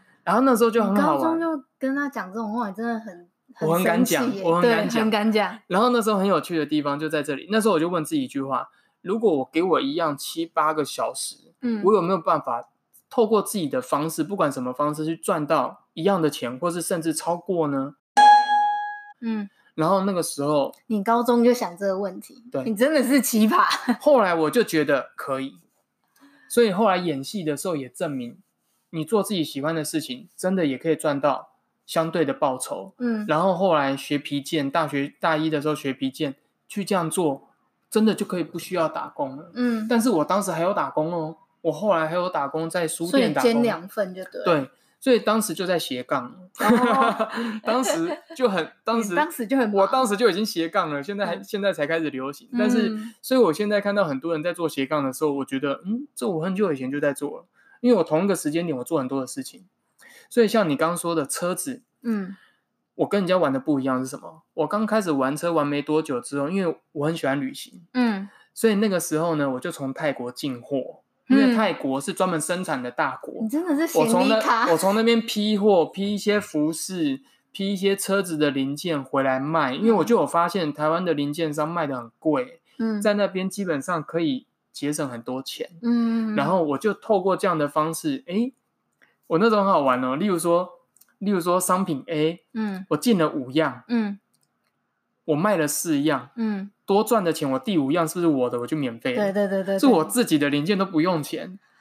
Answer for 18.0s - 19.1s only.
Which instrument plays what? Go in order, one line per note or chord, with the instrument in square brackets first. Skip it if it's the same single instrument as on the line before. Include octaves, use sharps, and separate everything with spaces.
[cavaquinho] G#5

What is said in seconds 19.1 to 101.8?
嗯，然后那个时候，你高中就想这个问题，对，你真的是奇葩。后来我就觉得可以，所以后来演戏的时候也证明，你做自己喜欢的事情，真的也可以赚到相对的报酬。嗯，然后后来学皮件，大学大一的时候学皮件，去这样做，真的就可以不需要打工了。嗯，但是我当时还有打工哦。我后来还有打工，在书店打工，兼两份就对。对，所以当时就在斜杠，哦、当时就很， 当时当时就很，我当时就已经斜杠了，现在还、嗯、现在才开始流行。但是，嗯、所以我现在看到很多人在做斜杠的时候，我觉得，嗯，这我很久以前就在做了，因为我同一个时间点我做很多的事情。所以像你刚刚说的车子，嗯，我跟人家玩的不一样是什么？我刚开始玩车玩没多久之后，因为我很喜欢旅行，嗯，所以那个时候呢，我就从泰国进货，因为泰国是专门生产的大国。你真的是我从那我从那边批货，批一些服饰，批一些车子的零件回来卖，因为我就有发现台湾的零件商卖的很贵，嗯，在那边基本上可以节省很多钱，嗯，然后我就透过这样的方式，诶，我那时候很好玩哦，例如说。例如说商品 A，嗯，我进了五样，嗯，我卖了四样，嗯，多赚的钱，我第五样是不是我的？我就免费，对对对对，是我自己的零件都不用钱，